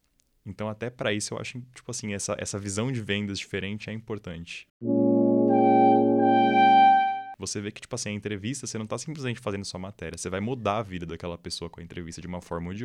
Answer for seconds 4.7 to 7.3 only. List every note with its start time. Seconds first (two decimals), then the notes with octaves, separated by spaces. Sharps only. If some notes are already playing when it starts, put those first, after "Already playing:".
4.82 A#2 G#3 C#4
5.51 G5
6.20 G5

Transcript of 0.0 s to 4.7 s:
Então, até para isso, eu acho, tipo assim, essa, essa visão de vendas diferente é importante.